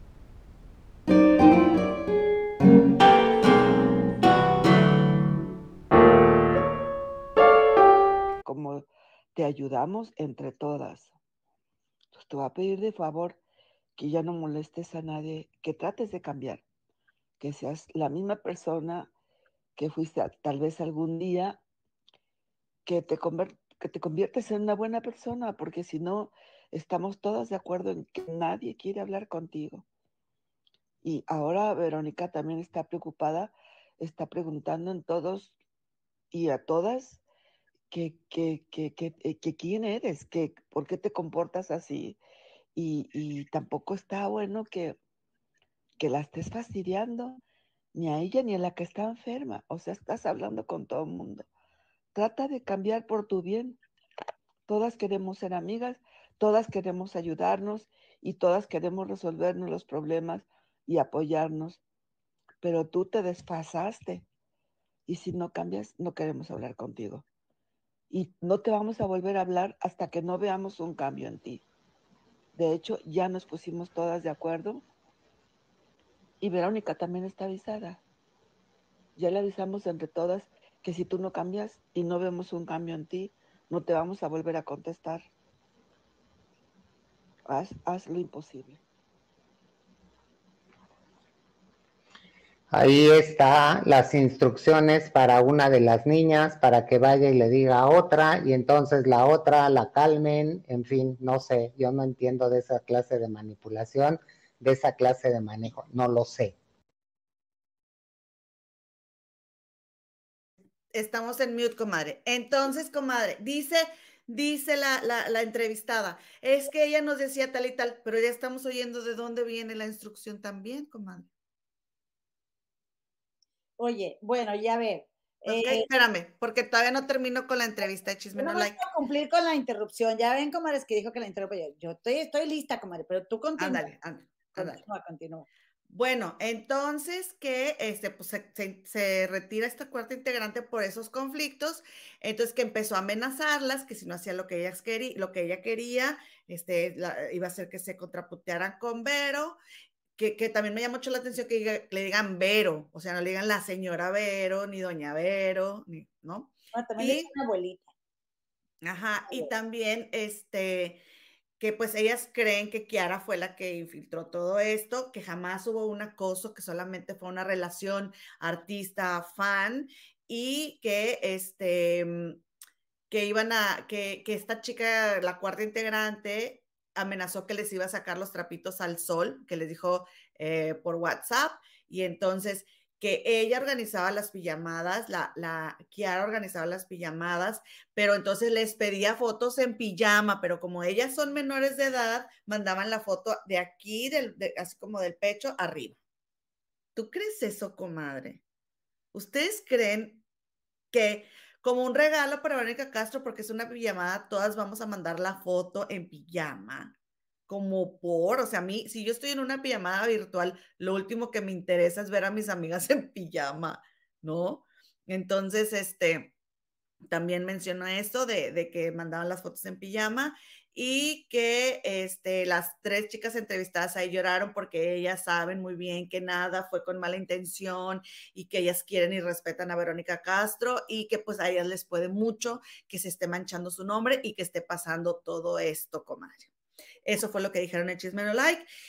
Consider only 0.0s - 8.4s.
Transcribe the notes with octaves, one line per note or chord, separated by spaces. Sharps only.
D#4 C5 D5
D#4 C5 G5
E4 F4
C#5 D5
G#4
C#3 G3 A#3
A#3 G4 A4 B4 G5
B1 G#3 A#3 C4
C2 E3 F#4
D3 E3 F#3 A3
D#2 A#2 A3
C#5
A4 C#5 D5 F5
G4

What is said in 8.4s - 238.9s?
cómo te ayudamos entre todas. Entonces te voy a pedir de favor que ya no molestes a nadie, que trates de cambiar, que seas la misma persona que fuiste tal vez algún día, que te, que te conviertes en una buena persona, porque si no, estamos todas de acuerdo en que nadie quiere hablar contigo. Y ahora Verónica también está preocupada, está preguntando en todos y a todas que, que, que, que, eh, quién eres, que por qué te comportas así. Y, y tampoco está bueno que, que la estés fastidiando, ni a ella ni a la que está enferma. O sea, estás hablando con todo el mundo. Trata de cambiar por tu bien. Todas queremos ser amigas, todas queremos ayudarnos y todas queremos resolvernos los problemas y apoyarnos. Pero tú te desfasaste y si no cambias, no queremos hablar contigo. Y no te vamos a volver a hablar hasta que no veamos un cambio en ti. De hecho, ya nos pusimos todas de acuerdo y Verónica también está avisada. Ya le avisamos entre todas que si tú no cambias y no vemos un cambio en ti, no te vamos a volver a contestar. Haz, haz lo imposible. Ahí está las instrucciones para una de las niñas para que vaya y le diga a otra y entonces la otra la calmen, en fin, no sé, yo no entiendo de esa clase de manipulación, de esa clase de manejo, no lo sé. Estamos en mute, comadre. Entonces, comadre, dice, dice la, la, la, entrevistada, es que ella nos decía tal y tal, pero ya estamos oyendo de dónde viene la instrucción también, comadre. Oye, bueno, ya ver. Okay, eh, espérame, porque todavía no termino con la entrevista de Chisme No, Like. a cumplir con la interrupción. Ya ven, comadre, que dijo que la interrumpa yo. Yo estoy, estoy lista, comadre, pero tú continúa. Ándale, ándale. Continúa, continúa. Bueno, entonces que este, pues, se, se, retira esta cuarta integrante por esos conflictos, entonces que empezó a amenazarlas, que si no hacía lo que, ellas quería, lo que ella quería, este, iba a hacer que se contraputearan con Vero, que, que, también me llama mucho la atención que, le digan Vero, o sea, no le digan la señora Vero, ni doña Vero, ni, ¿no? Ah, también y, una abuelita. Ajá, y también, este, que pues ellas creen que Kiara fue la que infiltró todo esto, que jamás hubo un acoso, que solamente fue una relación artista-fan y que este que iban a, que, que esta chica, la cuarta integrante, amenazó que les iba a sacar los trapitos al sol, que les dijo eh, por WhatsApp, y entonces que ella organizaba las pijamadas, la, la Kiara organizaba las pijamadas, pero entonces les pedía fotos en pijama, pero como ellas son menores de edad, mandaban la foto de aquí, del, así como del pecho, arriba. ¿Tú crees eso, comadre? ¿Ustedes creen que como un regalo para Verónica Castro, porque es una pijamada, todas vamos a mandar la foto en pijama? Como por, o sea, a mí, si yo estoy en una pijamada virtual, lo último que me interesa es ver a mis amigas en pijama, ¿no? Entonces, este, también mencionó esto de, de, que mandaban las fotos en pijama y que este, las tres chicas entrevistadas ahí lloraron porque ellas saben muy bien que nada fue con mala intención y que ellas quieren y respetan a Verónica Castro y que pues a ellas les puede mucho que se esté manchando su nombre y que esté pasando todo esto, comadre. Eso fue lo que dijeron en Chismero Like,